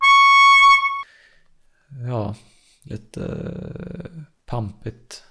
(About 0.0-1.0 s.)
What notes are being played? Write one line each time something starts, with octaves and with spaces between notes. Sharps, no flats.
C#6